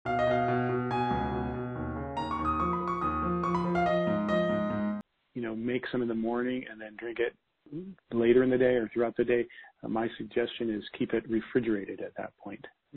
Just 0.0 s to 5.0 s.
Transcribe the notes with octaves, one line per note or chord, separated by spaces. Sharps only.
B2 F5
D#5
B2 F5
B2
B2
B2 G#5
C#2
B2
B2
D#2
C#3
D#2 A#5
C#6
D#2
D#6
F3 C#6
B5
F3
C#6
D#2 D#6
F3
F3 C#6
B5
F3
F5
F3 D#5
G#2
F3 D#5
G#2
G#2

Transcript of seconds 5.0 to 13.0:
you know, make some in the morning and then drink it later in the day or throughout the day, uh, my suggestion is keep it refrigerated at that point